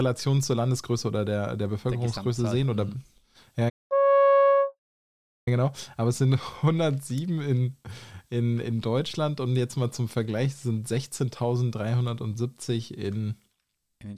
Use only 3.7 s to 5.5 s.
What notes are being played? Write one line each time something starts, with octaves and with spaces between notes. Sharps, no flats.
C#5